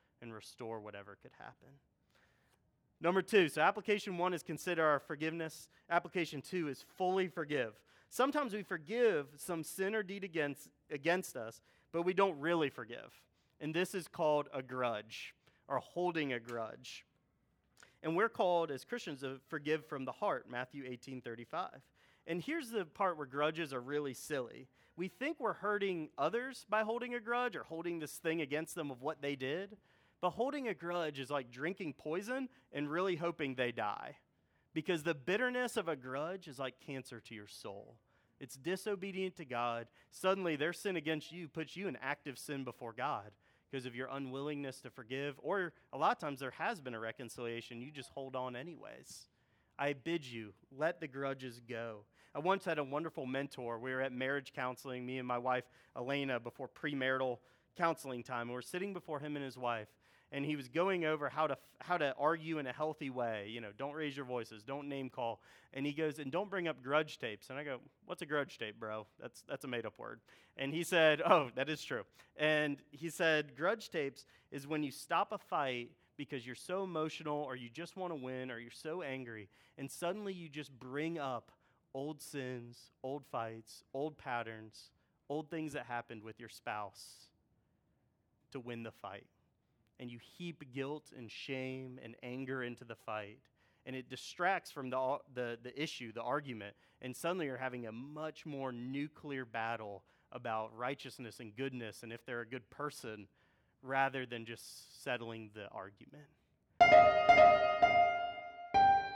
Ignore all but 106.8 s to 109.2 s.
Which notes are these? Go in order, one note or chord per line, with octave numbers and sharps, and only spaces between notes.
F5
D#5
F5
D#5
F5
G5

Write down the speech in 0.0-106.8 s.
and restore whatever could happen? Number two, so application one is consider our forgiveness. Application two is fully forgive. Sometimes we forgive some sin or deed against, against us, but we don't really forgive. And this is called a grudge or holding a grudge. And we're called as Christians to forgive from the heart, Matthew 18 35. And here's the part where grudges are really silly. We think we're hurting others by holding a grudge or holding this thing against them of what they did. But holding a grudge is like drinking poison and really hoping they die. Because the bitterness of a grudge is like cancer to your soul. It's disobedient to God. Suddenly, their sin against you puts you in active sin before God because of your unwillingness to forgive. Or a lot of times there has been a reconciliation, you just hold on anyways. I bid you, let the grudges go. I once had a wonderful mentor. We were at marriage counseling, me and my wife, Elena, before premarital counseling time. We were sitting before him and his wife, and he was going over how to how to argue in a healthy way. You know, don't raise your voices, don't name call. And he goes, and don't bring up grudge tapes. And I go, what's a grudge tape, bro? That's that's a made up word. And he said, oh, that is true. And he said, grudge tapes is when you stop a fight because you're so emotional or you just want to win or you're so angry, and suddenly you just bring up old sins, old fights, old patterns, old things that happened with your spouse to win the fight and you heap guilt and shame and anger into the fight. And it distracts from the, the, the issue, the argument. And suddenly you're having a much more nuclear battle about righteousness and goodness and if they're a good person rather than just settling the argument.